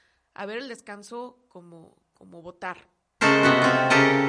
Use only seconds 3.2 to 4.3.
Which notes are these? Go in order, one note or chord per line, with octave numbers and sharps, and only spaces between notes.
C#3 G#3 A3 A4 A#4 C5
C3 B3 F#4
C4 F4
C#3 G4 A4 A#4 D#5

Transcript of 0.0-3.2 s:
a ver el descanso como, como votar.